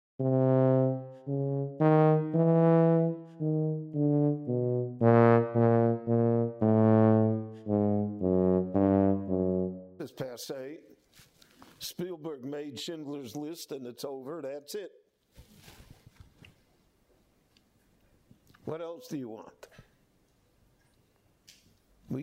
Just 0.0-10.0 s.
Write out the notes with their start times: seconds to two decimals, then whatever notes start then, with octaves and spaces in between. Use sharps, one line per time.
0.20 C3
1.27 C#3
1.80 D#3
2.34 E3
3.41 D#3
3.94 D3
4.47 B2
5.01 A#2
5.55 A#2
6.07 A#2
6.62 A2
7.68 G#2
8.21 F#2
8.74 G2
9.28 F#2